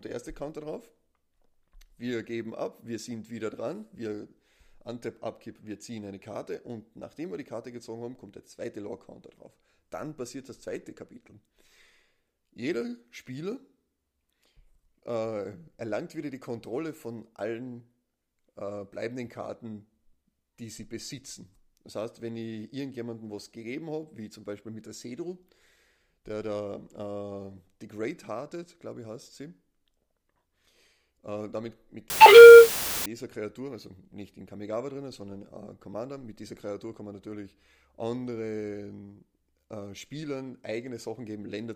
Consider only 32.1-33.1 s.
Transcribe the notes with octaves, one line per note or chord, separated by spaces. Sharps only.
A5
G#4
A#4